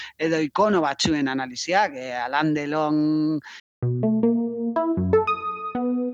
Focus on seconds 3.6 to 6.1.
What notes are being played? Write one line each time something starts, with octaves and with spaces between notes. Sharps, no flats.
B2
A3
A#3
E4
F#2
A4
D#6
B3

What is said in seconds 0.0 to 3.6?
edo ikono batzuen analiziak, eh, Alain Delon,